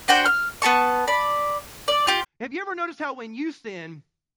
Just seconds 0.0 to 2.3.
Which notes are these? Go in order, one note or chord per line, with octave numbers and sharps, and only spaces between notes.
D4 F#4 C5 G5
F6
B3 G4 A5 C#6
D5 B5
D5
F4 G4